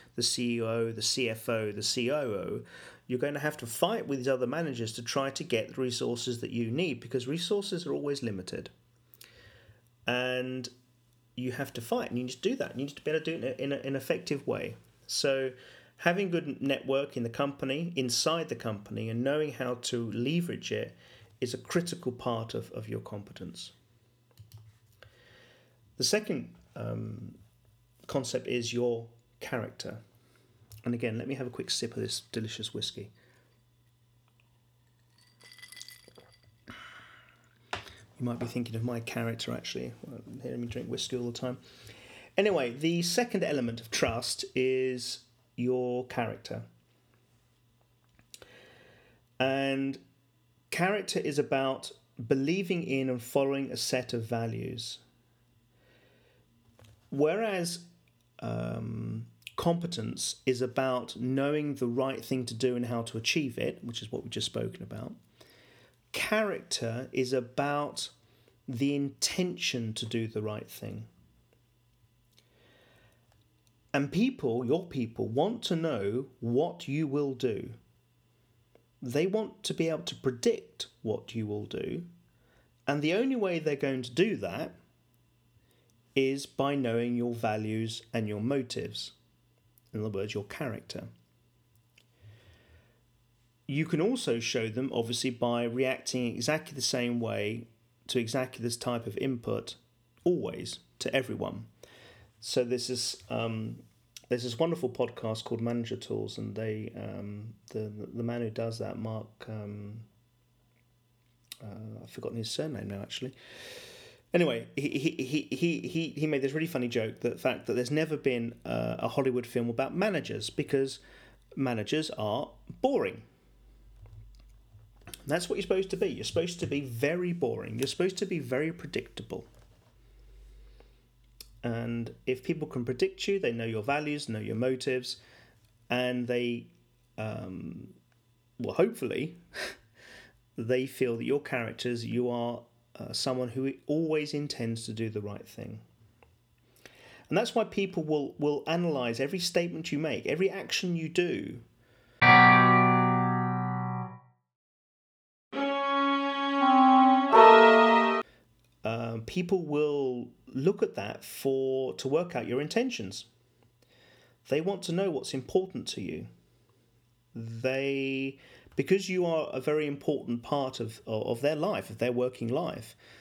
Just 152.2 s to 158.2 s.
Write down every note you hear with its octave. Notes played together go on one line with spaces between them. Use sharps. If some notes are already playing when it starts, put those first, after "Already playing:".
B2 F#3 G4
C#4
C4
A3 A#3 G4 A#4 D#5 E5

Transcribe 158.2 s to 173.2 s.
Um, people will look at that for to work out your intentions. They want to know what's important to you. They, because you are a very important part of, of their life, of their working life,